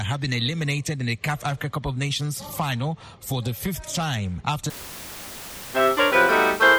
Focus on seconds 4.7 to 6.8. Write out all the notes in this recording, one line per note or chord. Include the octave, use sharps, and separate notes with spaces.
C3 E5
D4 A#4 C5 C#5
C3 F3 F#3 B4
G3 A3 B3 D#4 F#4 A4
A3 E4 G#4 A#4 C5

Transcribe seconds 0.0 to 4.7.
have been eliminated in the CAF Africa Cup of Nations final for the fifth time after